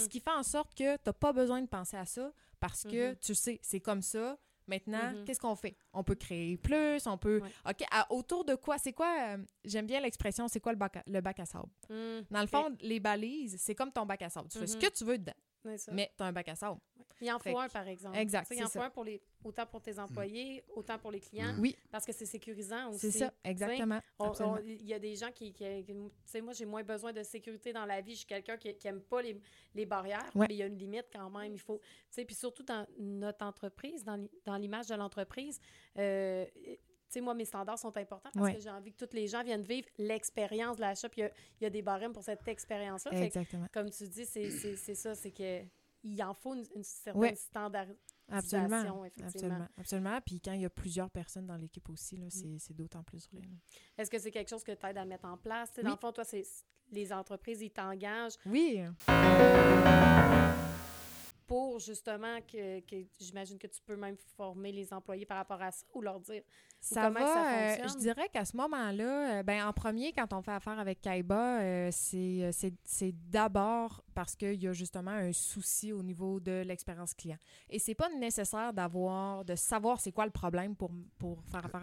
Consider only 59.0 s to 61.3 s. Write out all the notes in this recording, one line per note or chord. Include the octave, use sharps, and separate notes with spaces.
A1
F#3
B3
A1
F#3
E2
E2
F#1
E2